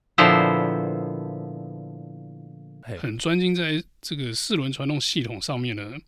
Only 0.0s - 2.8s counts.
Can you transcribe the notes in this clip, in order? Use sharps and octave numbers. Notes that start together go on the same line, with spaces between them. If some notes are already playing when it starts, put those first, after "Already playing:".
A#2 D3 F3 B3 E4 C5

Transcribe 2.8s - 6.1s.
很专精在这个四轮传动系统上面呢，